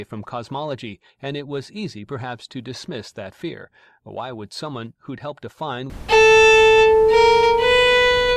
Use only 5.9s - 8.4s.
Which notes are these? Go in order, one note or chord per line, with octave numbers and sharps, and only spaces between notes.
A4
A#4
B4